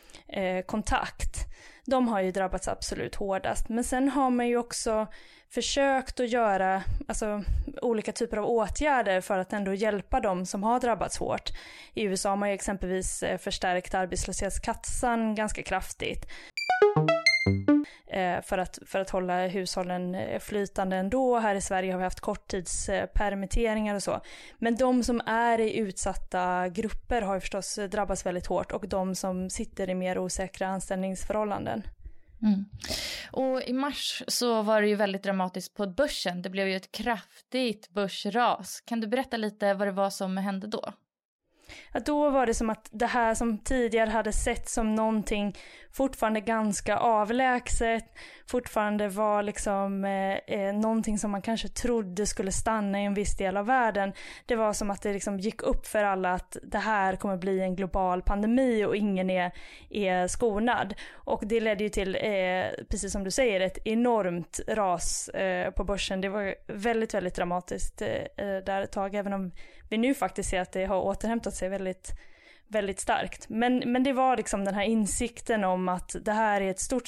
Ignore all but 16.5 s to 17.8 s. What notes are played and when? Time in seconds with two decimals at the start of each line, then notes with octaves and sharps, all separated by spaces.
16.57 D7
16.70 F#5
16.82 G#4
16.96 D#3
17.08 E5
17.26 C7
17.46 G2
17.68 D4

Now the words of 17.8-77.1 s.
eh, för att, för att hålla hushållen eh, flytande ändå. Här i Sverige har vi haft korttidspermitteringar och så. Men de som är i utsatta grupper har ju förstås drabbats väldigt hårt och de som sitter i mer osäkra anställningsförhållanden. Mm. Och i mars så var det ju väldigt dramatiskt på börsen. Det blev ju ett kraftigt börsras. Kan du berätta lite vad det var som hände då? Att då var det som att det här som tidigare hade sett som någonting fortfarande ganska avlägset, fortfarande var liksom eh, eh, någonting som man kanske trodde skulle stanna i en viss del av världen. Det var som att det liksom gick upp för alla att det här kommer bli en global pandemi och ingen är, är skonad. Och det ledde ju till, eh, precis som du säger, ett enormt ras eh, på börsen. Det var väldigt, väldigt dramatiskt eh, eh, där ett tag, även om vi nu faktiskt ser att det har återhämtat sig väldigt, väldigt starkt. Men, men det var liksom den här insikten om att det här är ett stort,